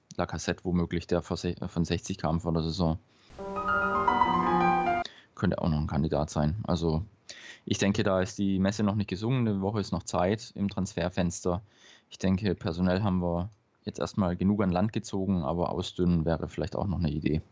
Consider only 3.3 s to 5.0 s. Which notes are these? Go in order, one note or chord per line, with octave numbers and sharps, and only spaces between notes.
G3
G3 D#6
F6
G3
D#6
D#2 C6
B3 B5
B5
F3
C6
F3 G#5
B3 G5
B3
F5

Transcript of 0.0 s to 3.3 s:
Lacassette womöglich, der von 60 kam vor der Saison,